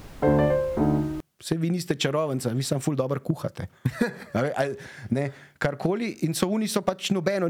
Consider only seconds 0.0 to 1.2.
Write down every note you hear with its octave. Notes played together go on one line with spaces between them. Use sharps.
D2 D3 C5
D5
C5
D2 D3 D#4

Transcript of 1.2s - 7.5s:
sej vi niste čarovnica, vi sam ful dobro kuhate. Ali, ne, karkoli. In so oni so pač nobeno,